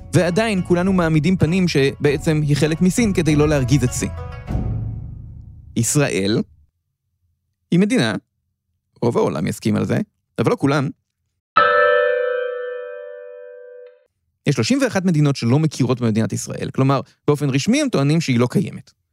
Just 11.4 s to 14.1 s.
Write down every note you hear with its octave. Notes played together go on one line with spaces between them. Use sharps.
B4 C5 D5 E6